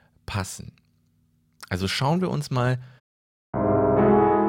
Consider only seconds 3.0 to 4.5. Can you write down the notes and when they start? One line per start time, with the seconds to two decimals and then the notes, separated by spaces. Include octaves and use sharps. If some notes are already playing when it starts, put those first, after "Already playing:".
3.54 C2 G#2
3.97 G#3 E4 F#4 G#4 A4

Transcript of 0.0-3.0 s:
passen. Also schauen wir uns mal